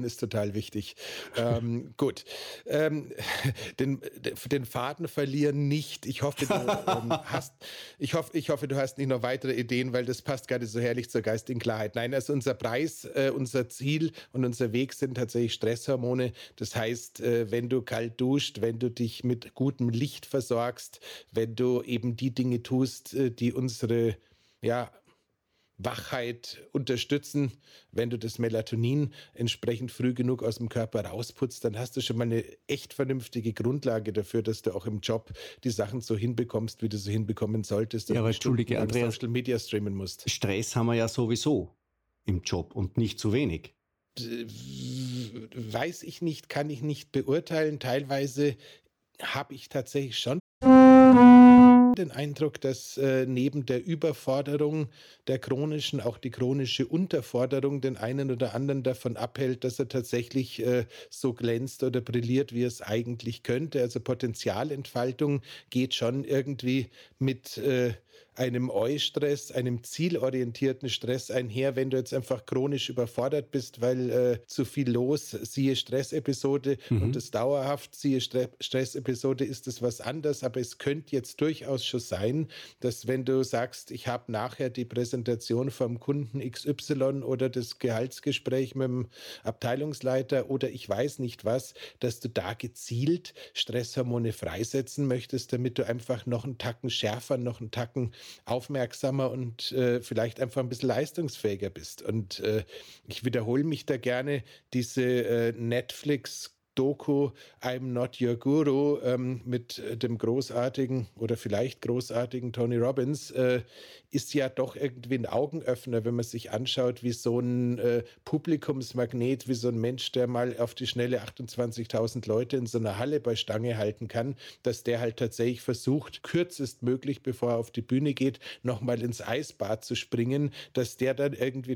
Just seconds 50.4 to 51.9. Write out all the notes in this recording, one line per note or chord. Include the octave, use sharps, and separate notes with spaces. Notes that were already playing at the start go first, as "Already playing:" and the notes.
C4
B3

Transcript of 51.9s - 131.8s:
den Eindruck, dass äh, neben der Überforderung der chronischen auch die chronische Unterforderung den einen oder anderen davon abhält, dass er tatsächlich äh, so glänzt oder brilliert, wie es eigentlich könnte. Also Potenzialentfaltung geht schon irgendwie mit äh, einem Eustress, einem zielorientierten Stress einher, wenn du jetzt einfach chronisch überfordert bist, weil äh, zu viel los, siehe Stressepisode mhm. und das dauerhaft, siehe Stre Stressepisode ist es was anderes, aber es könnte jetzt durchaus schon sein, dass wenn du sagst, ich habe nachher die Präsentation vom Kunden XY oder das Gehaltsgespräch mit dem Abteilungsleiter oder ich weiß nicht was, dass du da gezielt Stresshormone freisetzen möchtest, damit du einfach noch einen Tacken schärfer, noch einen Tacken aufmerksamer und äh, vielleicht einfach ein bisschen leistungsfähiger bist. Und äh, ich wiederhole mich da gerne, diese äh, Netflix Doku I'm Not Your Guru ähm, mit äh, dem großartigen oder vielleicht großartigen Tony Robbins äh, ist ja doch irgendwie ein Augenöffner, wenn man sich anschaut, wie so ein äh, Publikumsmagnet, wie so ein Mensch, der mal auf die schnelle 28.000 Leute in so einer Halle bei Stange halten kann, dass der halt tatsächlich versucht, kürzestmöglich, bevor er auf die Bühne geht, nochmal ins Eisbad zu springen, dass der dann irgendwie